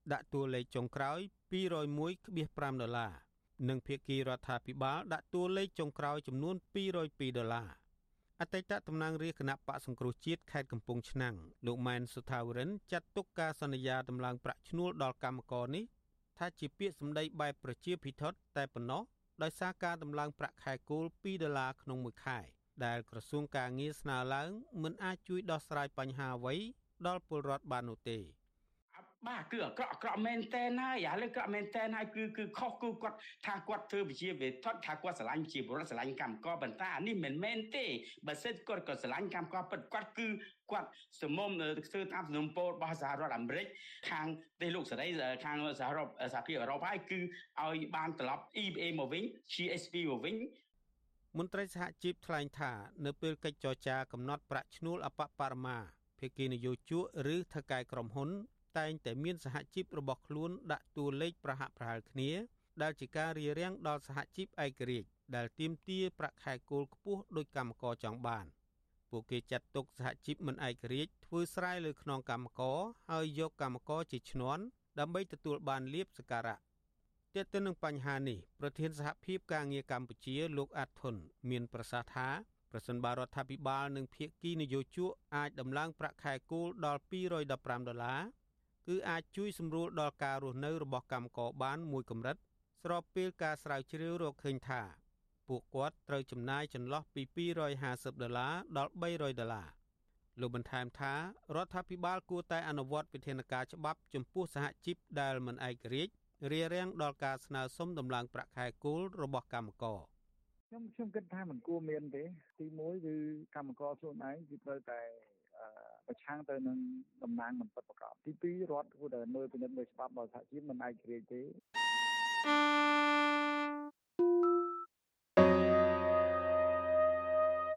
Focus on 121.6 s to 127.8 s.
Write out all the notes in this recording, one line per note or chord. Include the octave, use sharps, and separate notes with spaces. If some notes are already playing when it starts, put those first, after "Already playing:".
A#5
D4
F4
E6
F2 F#3 C#5 D#5